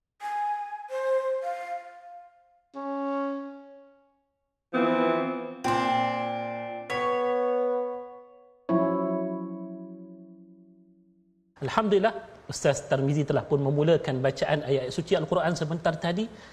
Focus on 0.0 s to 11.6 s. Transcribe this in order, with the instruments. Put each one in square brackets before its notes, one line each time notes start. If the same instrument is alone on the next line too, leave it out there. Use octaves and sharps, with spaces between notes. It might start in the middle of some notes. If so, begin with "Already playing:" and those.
[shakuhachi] G#5
C5
F5
[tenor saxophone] C#4
[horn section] E3 F3 B3 C4
[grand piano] A#2 C6 [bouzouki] C4 D4
[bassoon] B3 [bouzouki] C#5 [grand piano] C#6 B6
[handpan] F3 F#3 C#4 E4 C#5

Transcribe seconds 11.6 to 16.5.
Alhamdulillah Ustaz Tarmizi telah pun memulakan bacaan ayat suci Al-Quran sebentar tadi